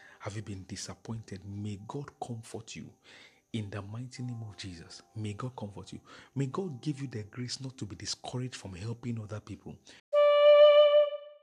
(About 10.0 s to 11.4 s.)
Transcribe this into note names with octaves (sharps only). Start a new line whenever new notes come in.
D5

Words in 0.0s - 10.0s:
have you been disappointed? May God comfort you in the mighty name of Jesus. May God comfort you. May God give you the grace not to be discouraged from helping other people